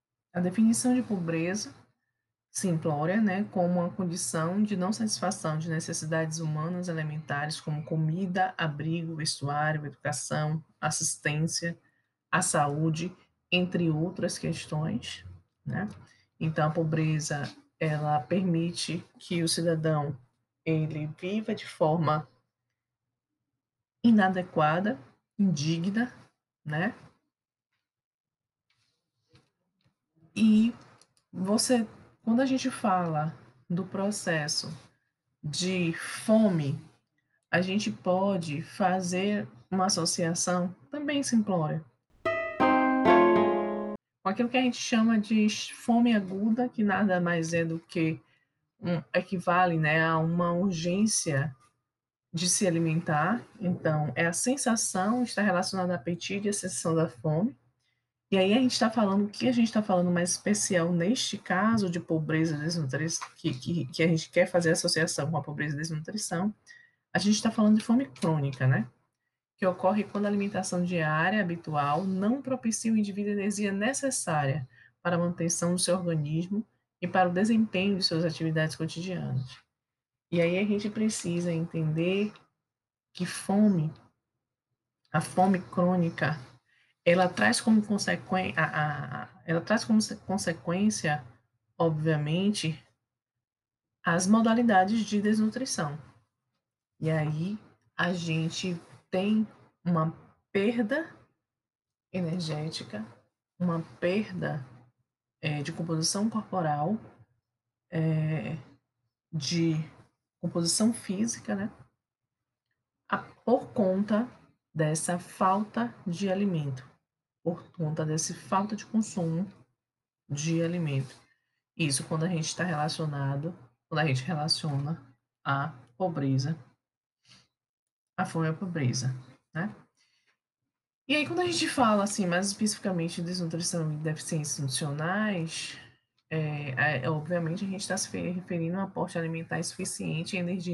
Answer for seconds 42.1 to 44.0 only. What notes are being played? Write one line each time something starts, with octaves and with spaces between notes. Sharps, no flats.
D#5 E5
C4 D#4 C5
A3 F4 C#5
G#3